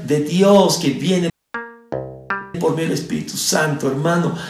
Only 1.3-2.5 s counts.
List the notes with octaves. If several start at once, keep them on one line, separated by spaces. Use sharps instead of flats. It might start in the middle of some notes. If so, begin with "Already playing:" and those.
A#3
C2
G3